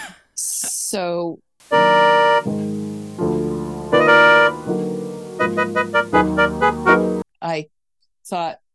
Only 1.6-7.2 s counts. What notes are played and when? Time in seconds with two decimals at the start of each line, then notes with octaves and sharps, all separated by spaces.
1.72 D#3 F#3 A#3 D4 A#4 D5
2.45 G#2 D#3 G#3
3.18 D2 D3 F3
3.92 D#3 A#3 F4 B4 D5
4.00 D#5
4.07 A#4 D5
4.66 D3 F#3 A#3 D#4 F#4
5.39 G#2 F3 A#3 F4 B4 D#5
5.57 B4 D#5
5.76 B4 D#5
5.94 A#4 D5
6.13 D#2 D#3 F#3 A#3 D#4 G#4 B4
6.37 A#4 D5
6.61 G#4 B4
6.86 F#3 A#3 D#4 F#4 G#4 A#4 B4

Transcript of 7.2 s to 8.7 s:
I thought